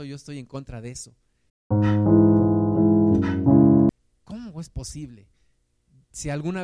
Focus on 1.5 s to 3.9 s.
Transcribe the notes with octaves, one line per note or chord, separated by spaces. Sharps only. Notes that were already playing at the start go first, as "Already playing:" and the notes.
G#2
E3 G#3 E4
G#2
E3 G#3 E4
F#2
C#3 G#3 E4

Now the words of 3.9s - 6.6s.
¿Cómo es posible? Si alguna